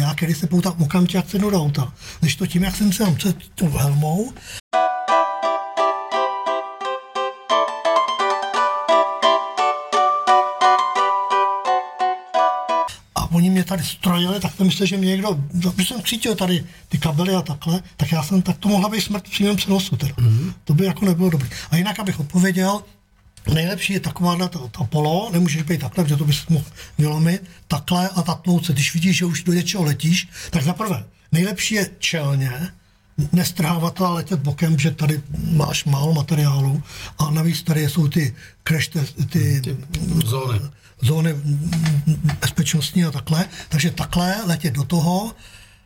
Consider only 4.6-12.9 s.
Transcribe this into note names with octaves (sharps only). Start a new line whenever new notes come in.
E4 B4 D5 F#5
E4 B4 D5 G5
E4 G4 D5
E4 G4 D5 A5
E4 G4 C5 B5
E4 G4 C5
G4 C5
G4 C5
E4 A4 D5 C6
A5
E4 A4 D5 A5
C6
C6
G4 B4 D5 B5
A5
G5
G4 B4 D5 A5
E4 G4 D5
E4 G4 D5 C6
F#4 A4 D5
F#4 A4 D5 D6
F#4 B4 D5
F#4 B4 D5 C6
C6
G4 B4 D5 B5
G4 B4 D5
F#4 C5 A5
F#4 C5
E4 B4 D5 F#5
E4 B4 D5